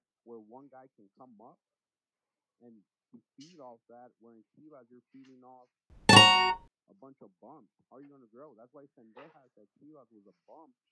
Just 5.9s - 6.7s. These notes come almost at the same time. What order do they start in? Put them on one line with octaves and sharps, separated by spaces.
A5 F#4 A#5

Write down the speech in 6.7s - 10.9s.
a bunch of bums. How are you going to grow? That's why Zendejas said Chivas was a bum